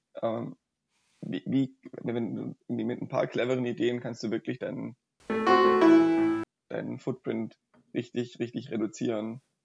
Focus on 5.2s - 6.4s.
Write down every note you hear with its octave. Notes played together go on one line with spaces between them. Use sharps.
A3
C4 F#4
A3
E3 E4
E3
A2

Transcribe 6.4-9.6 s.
deinen Footprint richtig, richtig reduzieren.